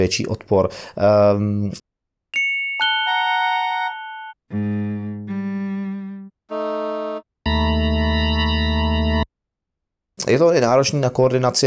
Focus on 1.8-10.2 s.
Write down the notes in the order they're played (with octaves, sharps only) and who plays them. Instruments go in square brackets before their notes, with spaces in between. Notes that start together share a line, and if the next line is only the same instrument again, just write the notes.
[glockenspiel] C#7 F7
A5 F#6 G7
[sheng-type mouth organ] F#5 A#5
[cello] G#2
G3
[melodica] A3 D#4
[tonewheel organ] D#2 A3 A#5 B5